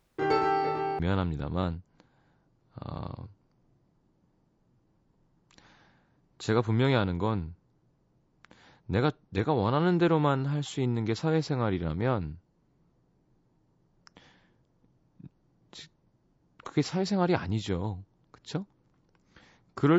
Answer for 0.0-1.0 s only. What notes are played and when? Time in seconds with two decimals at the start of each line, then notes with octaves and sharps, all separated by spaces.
0.18 D#3 G4
0.30 A4
0.42 G4
0.64 D#3 A4
0.75 G4